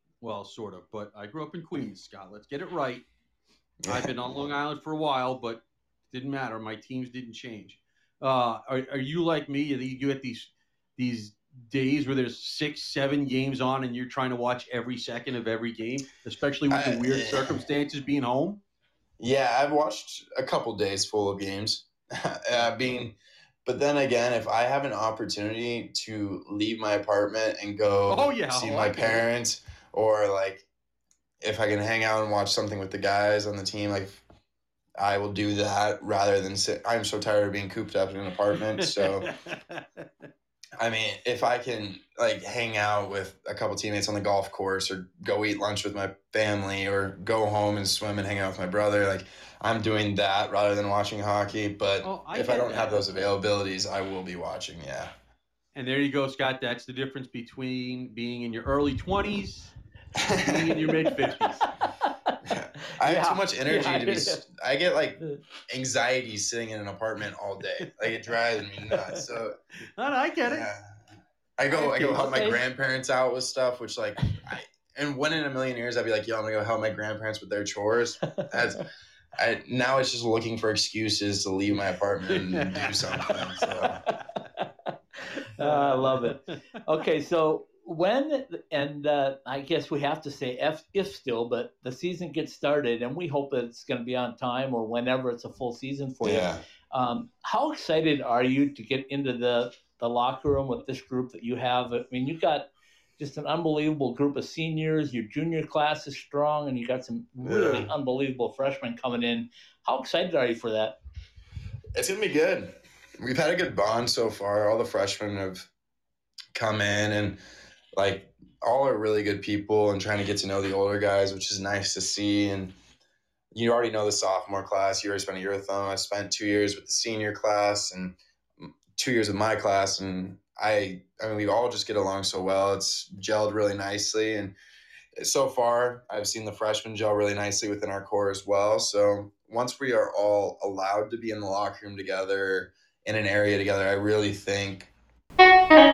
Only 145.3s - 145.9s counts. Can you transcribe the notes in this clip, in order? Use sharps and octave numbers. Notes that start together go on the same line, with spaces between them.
F#4
D#4
C#4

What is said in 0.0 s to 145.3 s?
Well, sort of, but I grew up in Queens, Scott. Let's get it right. I've been on Long Island for a while, but it didn't matter. My teams didn't change. Uh, are, are you like me? You get these these days where there's six, seven games on, and you're trying to watch every second of every game, especially with the weird yeah. circumstances being home. Yeah, I've watched a couple days full of games. uh, being, but then again, if I have an opportunity to leave my apartment and go Oh, yeah. see Oh, my I parents, or like if I can hang out and watch something with the guys on the team, like I will do that rather than sit. I'm so tired of being cooped up in an apartment. So I mean, if I can like hang out with a couple teammates on the golf course or go eat lunch with my family or go home and swim and hang out with my brother, like I'm doing that rather than watching hockey. But Oh, I if I don't that. have those availabilities, I will be watching. Yeah. And there you go, Scott. That's the difference between being in your early 20s and being in your mid 50s. I have Yeah. too much energy Yeah, to be. I get like anxiety sitting in an apartment all day. Like it drives me nuts. So No, no, I get it. I go. I go help my grandparents out with stuff, which like, I, and when in a million years I'd be like, yo, I'm gonna go help my grandparents with their chores. That's I now it's just looking for excuses to leave my apartment and do something. So. Uh, I love it. Okay, so when and uh, I guess we have to say if, if still, but the season gets started, and we hope that it's going to be on time or whenever it's a full season for you. Yeah. Um, how excited are you to get into the the locker room with this group that you have? I mean, you've got just an unbelievable group of seniors. Your junior class is strong, and you got some really Yeah. unbelievable freshmen coming in. How excited are you for that? It's gonna be good. We've had a good bond so far. All the freshmen have come in and like all are really good people and trying to get to know the older guys, which is nice to see. And you already know the sophomore class. You already spent a year with them. I spent two years with the senior class and two years with my class. And I, I mean, we all just get along so well. It's gelled really nicely. And so far, I've seen the freshmen gel really nicely within our core as well. So once we are all allowed to be in the locker room together, in an area together, I really think.